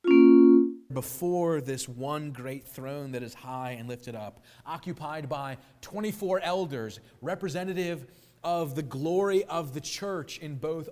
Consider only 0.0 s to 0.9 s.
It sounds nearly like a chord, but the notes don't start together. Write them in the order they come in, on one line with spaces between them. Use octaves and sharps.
F4 C#4 A#3